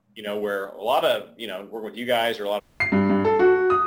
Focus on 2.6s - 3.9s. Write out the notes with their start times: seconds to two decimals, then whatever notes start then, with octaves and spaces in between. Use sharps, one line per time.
2.80 C7
2.92 G2
3.10 G2
3.25 A4
3.39 F#4
3.70 D#6